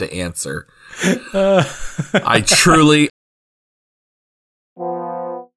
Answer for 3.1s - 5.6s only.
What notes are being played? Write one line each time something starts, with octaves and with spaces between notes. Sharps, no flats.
F3 B3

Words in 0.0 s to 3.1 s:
to answer. I truly,